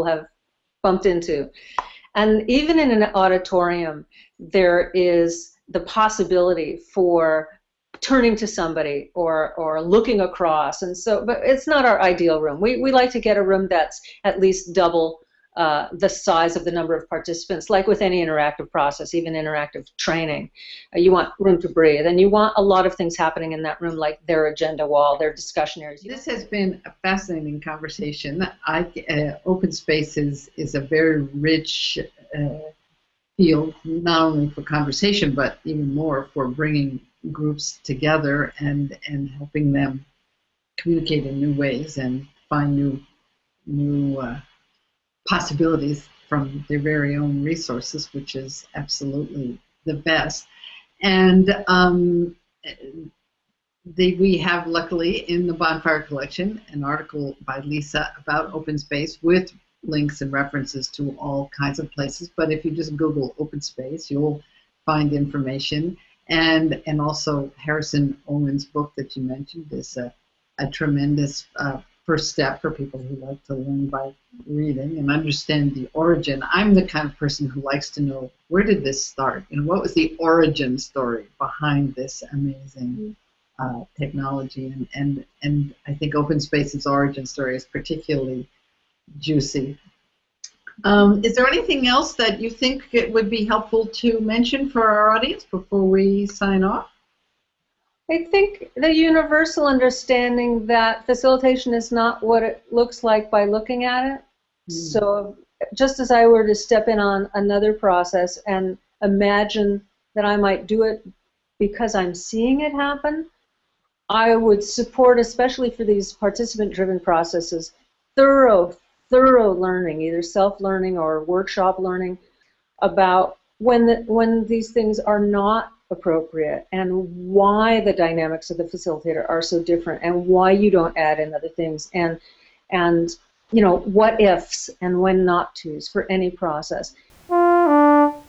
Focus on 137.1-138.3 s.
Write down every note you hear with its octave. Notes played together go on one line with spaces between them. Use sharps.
F4
D4